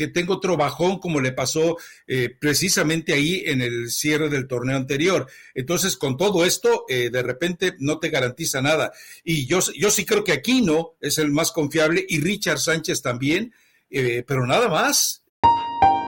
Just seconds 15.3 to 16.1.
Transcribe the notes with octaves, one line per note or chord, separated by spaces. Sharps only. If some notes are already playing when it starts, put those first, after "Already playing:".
A#5
G5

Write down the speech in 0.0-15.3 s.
que tengo otro bajón como le pasó precisamente ahí en el cierre del torneo anterior. Entonces, con todo esto, de repente no te garantiza nada. Y yo, yo sí creo que Aquino es el más confiable y Richard Sánchez también, eh, pero nada más.